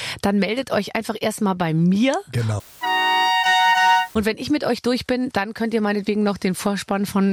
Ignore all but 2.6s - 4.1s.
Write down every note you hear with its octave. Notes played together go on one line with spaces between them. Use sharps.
G#3 D#4 F#4 F#5 A#5
F#5 A#5
F#5 A#5